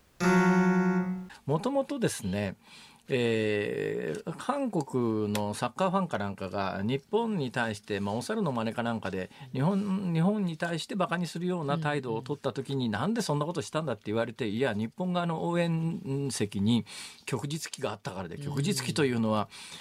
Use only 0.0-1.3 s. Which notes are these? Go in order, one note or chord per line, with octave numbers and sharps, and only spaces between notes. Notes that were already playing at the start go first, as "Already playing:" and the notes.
F3 F#3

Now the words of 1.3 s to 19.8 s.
もともとですねえー、韓国のサッカーファンかなんかが日本に対して、まあ、お猿の真似かなんかで日本日本に対して馬鹿にするような態度を取った時に、うん、なんでそんなことしたんだって言われていや日本側の応援席に旭日旗があったからで旭日旗というのは、